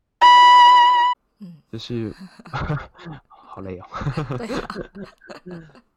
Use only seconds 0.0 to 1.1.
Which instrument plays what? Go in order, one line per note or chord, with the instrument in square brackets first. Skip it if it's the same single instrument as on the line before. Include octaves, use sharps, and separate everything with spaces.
[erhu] B5